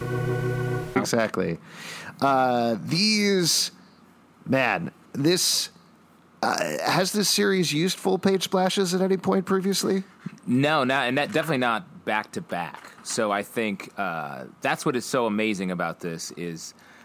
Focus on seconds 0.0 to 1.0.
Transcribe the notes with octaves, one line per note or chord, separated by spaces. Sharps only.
B2 D#3 F#4 B4